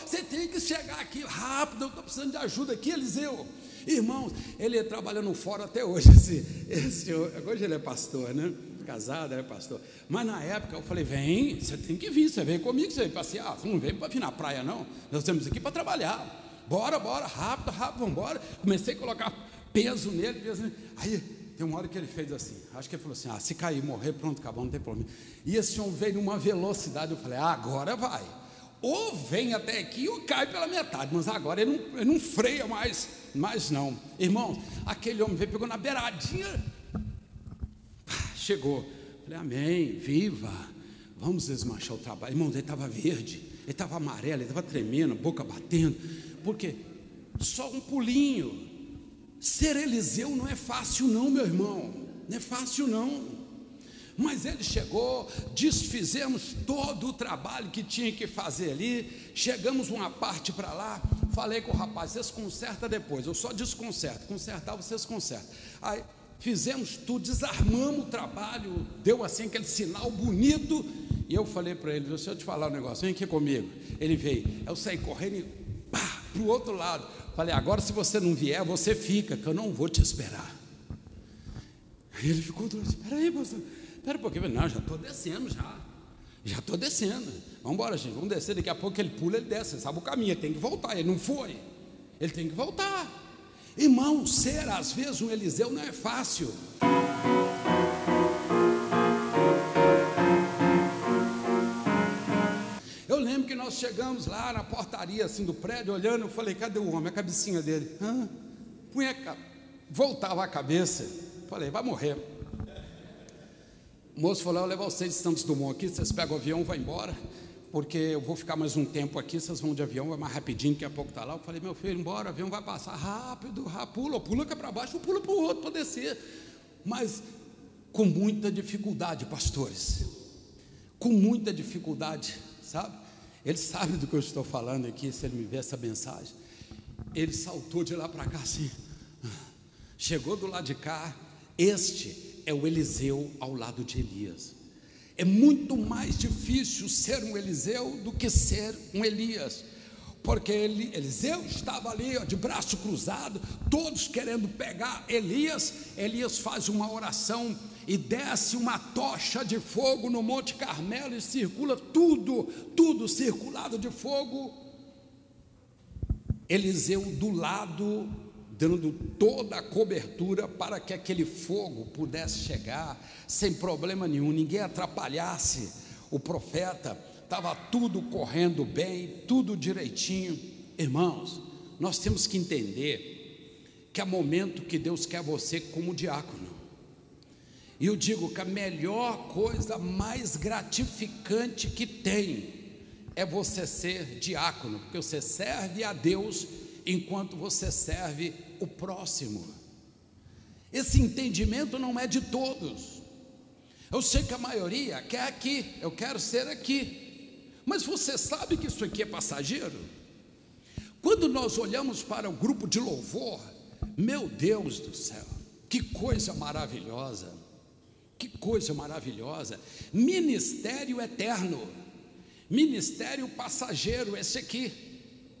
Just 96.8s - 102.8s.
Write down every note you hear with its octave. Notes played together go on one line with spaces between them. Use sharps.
C#3 F#3 B3
C#3 F#3 B3
F2 F3 B3 D#4 F#4
F2 F3 B3 D#4 F#4
A#2 F3 A#3 F4 G#4
A#2 F3 A#3 F4 G#4
D#3 F#3 C#4 F4 A#4
D#3 F#3 C#4 F4 A#4
F#2 C#3 F3
F#2 C#3 F3
A#2 F#3 A#3
A#2 F#3 A#3
F#2 C#3 G#3
F#2 C#3 G#3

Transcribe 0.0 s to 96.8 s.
Você tem que chegar aqui rápido, eu estou precisando de ajuda aqui, Eliseu. Irmãos, ele trabalha no fórum até hoje. Esse, esse, hoje ele é pastor, né? Casado, é pastor. Mas na época eu falei: vem, você tem que vir, você vem comigo, você vem passear. Você não vem para vir na praia, não. Nós estamos aqui para trabalhar. Bora, bora, rápido, rápido, vamos embora. Comecei a colocar peso nele, peso nele. Aí tem uma hora que ele fez assim, acho que ele falou assim: ah, se cair, morrer, pronto, acabou, não tem problema. E esse homem veio numa velocidade, eu falei: ah, agora vai. Ou vem até aqui ou cai pela metade, mas agora ele não, ele não freia mais, mais não. Irmãos, aquele homem veio, pegou na beiradinha, chegou. Falei, amém, viva, vamos desmanchar o trabalho. Irmãos, ele estava verde, ele estava amarelo, ele estava tremendo, boca batendo, porque só um pulinho, Ser Eliseu não é fácil, não, meu irmão, não é fácil, não. Mas ele chegou, desfizemos todo o trabalho que tinha que fazer ali, chegamos uma parte para lá, falei com o rapaz, vocês consertam depois, eu só desconcerto, consertar vocês consertam. Aí fizemos tudo, desarmamos o trabalho, deu assim aquele sinal bonito, e eu falei para ele, deixa eu te falar um negócio, vem aqui comigo. Ele veio, eu saí correndo e pá, para o outro lado. Falei, agora se você não vier, você fica, que eu não vou te esperar. Aí ele ficou espera aí, pastor, espera um pouquinho. Não, já estou descendo já. Já estou descendo. Vamos embora, gente, vamos descer. Daqui a pouco ele pula, ele desce, sabe o caminho, ele tem que voltar. Ele não foi. Ele tem que voltar. Irmão, ser às vezes um Eliseu não é fácil.